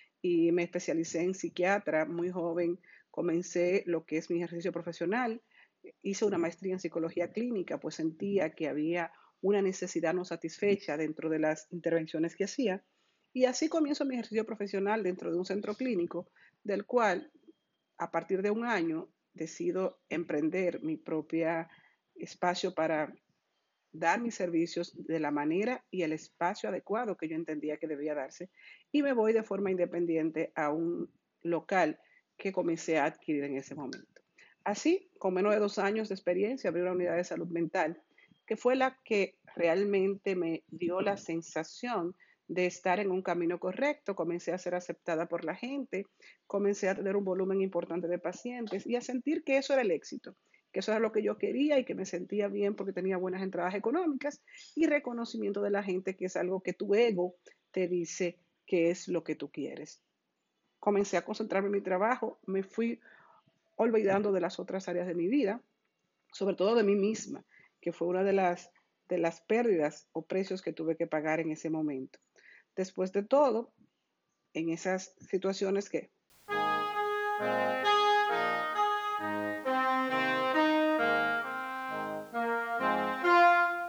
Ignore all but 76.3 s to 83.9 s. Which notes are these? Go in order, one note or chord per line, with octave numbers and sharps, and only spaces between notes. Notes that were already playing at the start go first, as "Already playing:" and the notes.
G#2 D#3 A#3 G#4
G#4
A#2 G#3 C4
G#4
A#2 F3 A#3 D#4
G#4
G#2 G#3 D#4
C4
C3 D#3 A#3 C4
D#4
G#2 D#3 G#3 A#3
C4
G#2 D#3 G#3
A#3
G#2 F3 G#3 C4
F4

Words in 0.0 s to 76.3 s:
y me especialicé en psiquiatra muy joven, comencé lo que es mi ejercicio profesional, hice una maestría en psicología clínica, pues sentía que había una necesidad no satisfecha dentro de las intervenciones que hacía y así comienzo mi ejercicio profesional dentro de un centro clínico, del cual a partir de un año decido emprender mi propio espacio para dar mis servicios de la manera y el espacio adecuado que yo entendía que debía darse y me voy de forma independiente a un local que comencé a adquirir en ese momento. Así, con menos de dos años de experiencia, abrí una unidad de salud mental que fue la que realmente me dio la sensación de estar en un camino correcto, comencé a ser aceptada por la gente, comencé a tener un volumen importante de pacientes y a sentir que eso era el éxito, que eso era lo que yo quería y que me sentía bien porque tenía buenas entradas económicas y reconocimiento de la gente, que es algo que tu ego te dice que es lo que tú quieres. Comencé a concentrarme en mi trabajo, me fui olvidando de las otras áreas de mi vida, sobre todo de mí misma, que fue una de las de las pérdidas o precios que tuve que pagar en ese momento. Después de todo, en esas situaciones que